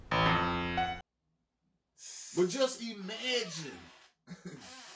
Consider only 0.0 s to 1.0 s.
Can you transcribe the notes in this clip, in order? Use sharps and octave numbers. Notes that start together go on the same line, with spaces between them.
A1
F2
F#5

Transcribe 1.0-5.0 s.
But just imagine,